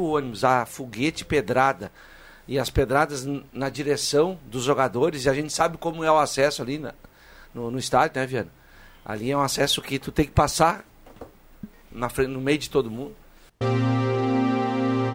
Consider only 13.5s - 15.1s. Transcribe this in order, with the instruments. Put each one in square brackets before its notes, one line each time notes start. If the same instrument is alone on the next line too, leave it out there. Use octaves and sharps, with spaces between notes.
[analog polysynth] A#2 C4 G4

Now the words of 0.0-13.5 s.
o ônibus, a foguete pedrada e as pedradas na direção dos jogadores, e a gente sabe como é o acesso ali na- no, no estádio, né, Viana? Ali é um acesso que tu tem que passar na frente, no meio de todo mundo.